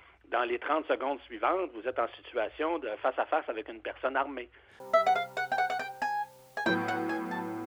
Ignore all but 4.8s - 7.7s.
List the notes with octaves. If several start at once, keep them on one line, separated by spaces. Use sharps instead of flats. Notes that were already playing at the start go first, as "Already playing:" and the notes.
Already playing: C3 G3
E5
F#5
F5
F#5
G5
F#5
F#5
G5
G#5
G#5
A2 F#3 B3 G5
F#5
G#5
A5